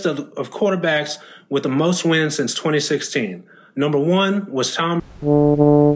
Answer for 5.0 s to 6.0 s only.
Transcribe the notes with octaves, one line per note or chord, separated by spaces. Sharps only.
D3
D3